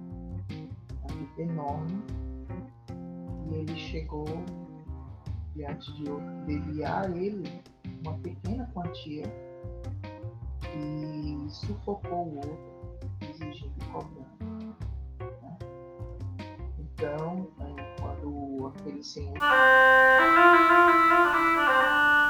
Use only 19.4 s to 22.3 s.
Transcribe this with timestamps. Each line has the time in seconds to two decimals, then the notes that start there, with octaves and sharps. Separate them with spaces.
19.41 D4
19.51 C4
20.19 E4
20.37 F4
20.53 E4
20.70 F4
20.88 E4
21.11 F4
21.24 D4
21.33 E4
21.56 D4
21.68 C4
21.81 D4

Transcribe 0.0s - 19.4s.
a dívida enorme, e ele chegou diante de outro que devia a ele uma pequena quantia e sufocou o outro, exigindo e cobrando. Né? Então, quando aquele senhor